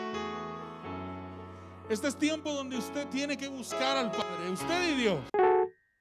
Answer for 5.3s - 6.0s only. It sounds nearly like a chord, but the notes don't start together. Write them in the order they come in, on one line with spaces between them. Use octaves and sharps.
G#4 F#4 A4